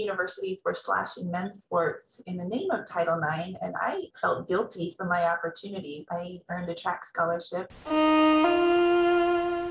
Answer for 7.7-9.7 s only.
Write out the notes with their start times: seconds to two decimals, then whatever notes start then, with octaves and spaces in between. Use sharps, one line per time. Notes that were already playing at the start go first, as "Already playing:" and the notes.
7.89 D#4
8.44 F4